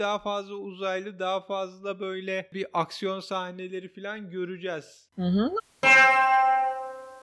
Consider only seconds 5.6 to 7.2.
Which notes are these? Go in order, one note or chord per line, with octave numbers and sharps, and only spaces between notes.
C4